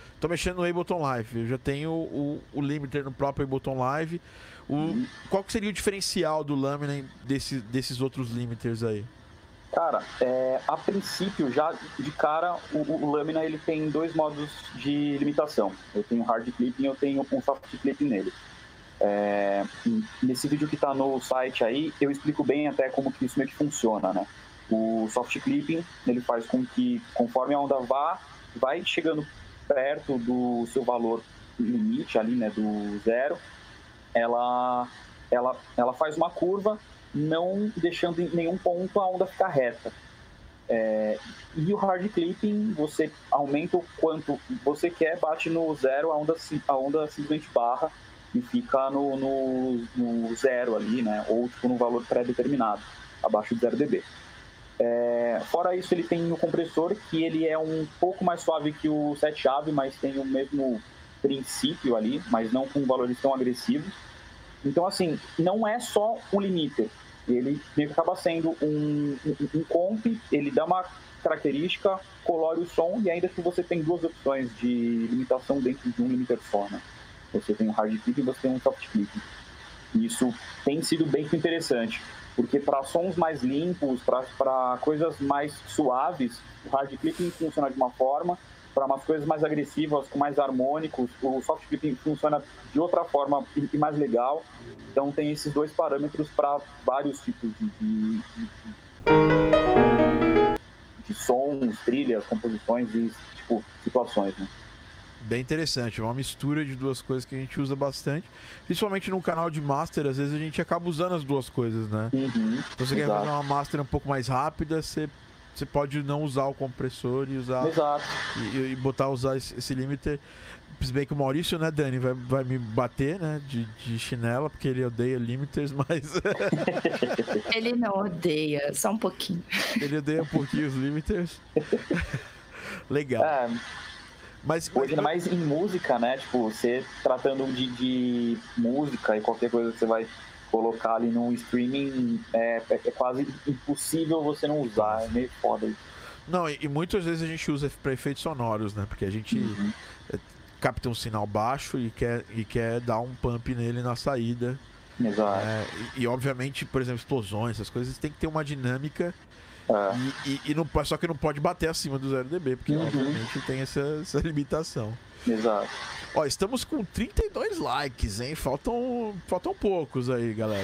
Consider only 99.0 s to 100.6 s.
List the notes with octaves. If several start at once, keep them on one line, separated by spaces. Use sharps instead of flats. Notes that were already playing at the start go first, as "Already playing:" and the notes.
D#3 G#3 A#4
B4
D#5
F#4
B2 A#3 G#4
D#4
E4
G#4